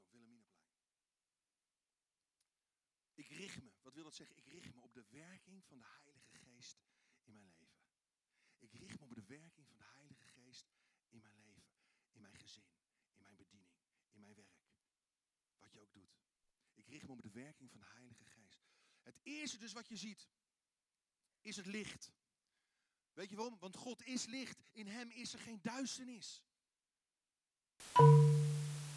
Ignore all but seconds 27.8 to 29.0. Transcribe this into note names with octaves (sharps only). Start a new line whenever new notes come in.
D3 B5